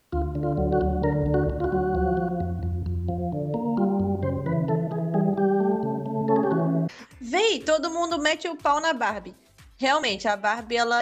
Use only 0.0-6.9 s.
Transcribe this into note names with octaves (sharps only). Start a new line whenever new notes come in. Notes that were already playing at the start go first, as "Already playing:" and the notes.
D2 F4
D3
F4
F#3
F#4
D2
D3 A#4
D2
F#4
D2
F4
F#4
F#3
F3
F3
F2
F2
F2
F3
D3
A#3
G3 F4
F#2
C#3 C5
E3 B4
E3 A4
E3 G#4
G3 G#4
G3 G4
A3
C#3
A3
C#4 A4
G#4
G4
E3 F#4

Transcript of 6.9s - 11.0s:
Véi, todo mundo mete o pau na Barbie. Realmente, a Barbie, ela.